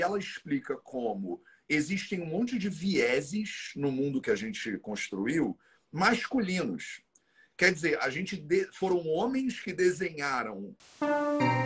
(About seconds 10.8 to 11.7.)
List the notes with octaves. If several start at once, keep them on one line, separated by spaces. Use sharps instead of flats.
D4
B2 C4 A#5 C7 D7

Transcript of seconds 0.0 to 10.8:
ela explica como existem um monte de vieses no mundo que a gente construiu masculinos. Quer dizer, a gente de... foram homens que desenharam